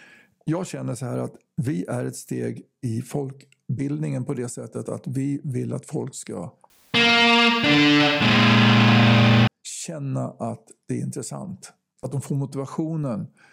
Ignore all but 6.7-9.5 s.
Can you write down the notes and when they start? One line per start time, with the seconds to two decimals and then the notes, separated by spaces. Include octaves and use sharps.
6.94 A#3
7.64 D3 D4
8.22 A#2 G#3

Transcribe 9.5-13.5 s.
känna att det är intressant. Att de får motivationen